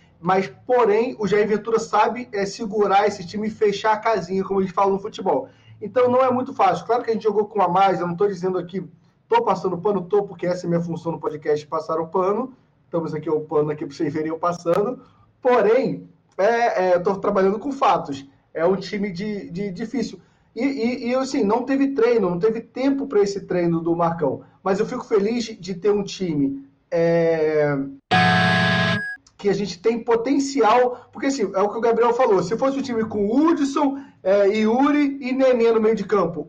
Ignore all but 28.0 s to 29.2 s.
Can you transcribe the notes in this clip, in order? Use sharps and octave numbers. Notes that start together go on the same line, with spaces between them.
B1 G#2 F3 G#3 A3 F#5 G#6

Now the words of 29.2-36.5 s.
que a gente tem potencial. Porque assim, é o que o Gabriel falou: se fosse um time com Hudson, é, Yuri e Nenê no meio de campo.